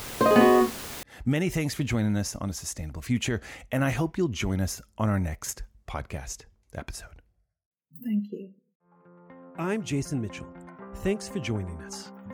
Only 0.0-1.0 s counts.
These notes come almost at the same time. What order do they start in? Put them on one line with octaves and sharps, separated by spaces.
C5 D#5 G#4 B3 F#4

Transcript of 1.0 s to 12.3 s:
Many thanks for joining us on a sustainable future, and I hope you'll join us on our next podcast episode. Thank you. I'm Jason Mitchell. Thanks for joining us.